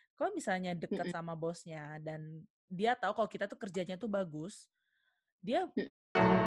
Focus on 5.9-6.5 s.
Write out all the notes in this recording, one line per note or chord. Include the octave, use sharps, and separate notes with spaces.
B1 A2 F#3 A3 F#4 F#5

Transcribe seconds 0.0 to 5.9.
Kalau misalnya dekat hmm. sama bosnya dan dia tahu kalau kita tuh kerjanya tuh bagus, dia